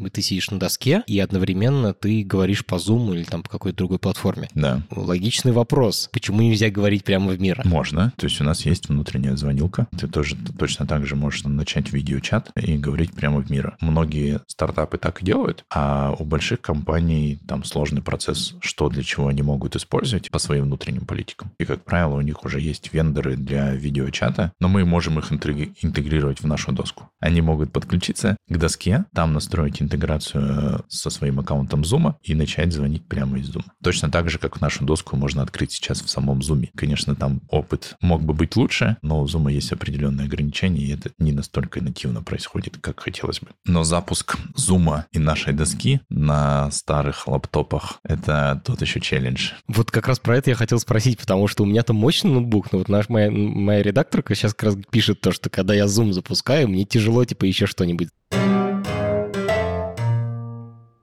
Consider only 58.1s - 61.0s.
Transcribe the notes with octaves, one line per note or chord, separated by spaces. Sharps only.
B2 G3 C#4
E2 G#2 C#3
G3
F2 A4 E5
A#2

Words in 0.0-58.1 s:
ты сидишь на доске, и одновременно ты говоришь по Zoom или там по какой-то другой платформе. Да. Логичный вопрос. Почему нельзя говорить прямо в мир? Можно. То есть у нас есть внутренняя звонилка. Ты тоже точно так же можешь начать видеочат и говорить прямо в мир. Многие стартапы так и делают, а у больших компаний там сложный процесс, что для чего они могут использовать по своим внутренним политикам. И, как правило, у них уже есть вендоры для видеочата, но мы можем их интегрировать в нашу доску. Они могут подключиться к доске, там настроить интеграцию со своим аккаунтом Zoom и начать звонить прямо из Zoom. Точно так же, как нашу доску можно открыть сейчас в самом Zoom. Конечно, там опыт мог бы быть лучше, но у Zoom есть определенные ограничения, и это не настолько нативно происходит, как хотелось бы. Но запуск Zoom и нашей доски на старых лаптопах— это тот еще челлендж. Вот как раз про это я хотел спросить, потому что у меня там мощный ноутбук, но вот наш, моя, моя редакторка сейчас как раз пишет то, что когда я Zoom запускаю, мне тяжело типа еще что-нибудь